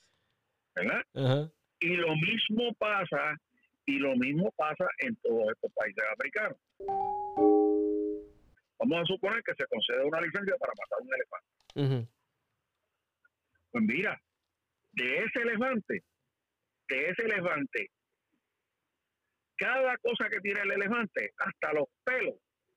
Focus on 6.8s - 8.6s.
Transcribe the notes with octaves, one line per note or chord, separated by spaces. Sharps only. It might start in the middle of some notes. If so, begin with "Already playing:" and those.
Already playing: G4 D5
G5
G#5
D#4 G#4 D5 G5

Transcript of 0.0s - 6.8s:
¿Verdad? Y lo mismo pasa, y lo mismo pasa en todos estos países africanos.